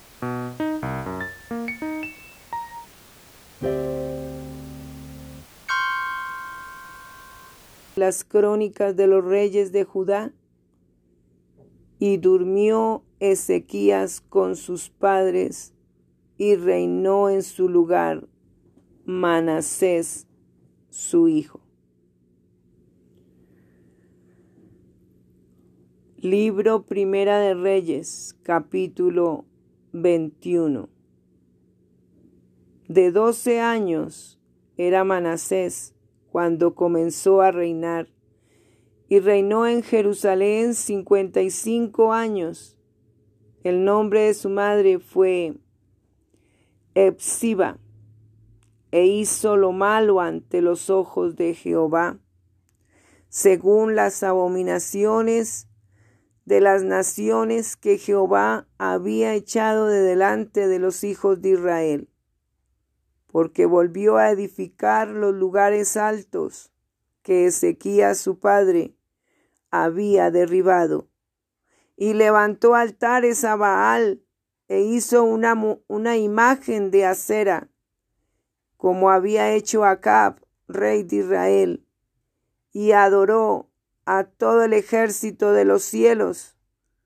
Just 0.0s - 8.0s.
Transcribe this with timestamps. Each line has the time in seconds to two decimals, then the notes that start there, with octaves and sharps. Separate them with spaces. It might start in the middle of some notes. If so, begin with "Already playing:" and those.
0.22 B2
0.60 D#4
0.82 C2
1.06 F#2
1.21 A6
1.51 A#3
1.68 C#7
1.82 D#4
2.03 E7
2.53 A#5
3.61 D2 C4 G4 C5 D5 E5
5.69 C6 C#6 F6 G6 C#7